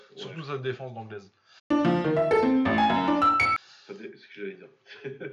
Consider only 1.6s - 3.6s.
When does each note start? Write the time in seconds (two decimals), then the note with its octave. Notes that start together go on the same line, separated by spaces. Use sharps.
1.70 D4
1.85 F3
2.04 D#3
2.17 E5
2.31 A4
2.43 C4
2.65 A1
2.78 G#5
2.90 F#2
3.08 D4
3.22 E6
3.40 C#7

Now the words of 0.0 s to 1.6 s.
Surtout sa défense d'anglaise.